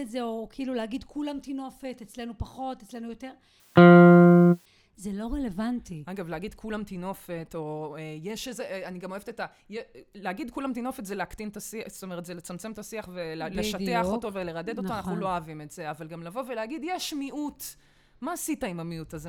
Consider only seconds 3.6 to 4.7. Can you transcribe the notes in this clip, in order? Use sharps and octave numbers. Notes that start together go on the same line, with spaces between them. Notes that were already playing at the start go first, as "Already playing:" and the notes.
F3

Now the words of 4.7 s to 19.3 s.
זה לא רלוונטי. אגב, להגיד כולם תינופת, או אה, יש איזה, אה, אני גם אוהבת את ה... להגיד כולם תינופת זה להקטין את השיח, זאת אומרת, זה לצמצם את השיח ולשטח אותו ולרדד נכון. אותו, אנחנו נכון. לא אוהבים את זה, אבל גם לבוא ולהגיד, יש מיעוט. מה עשית עם המיעוט הזה?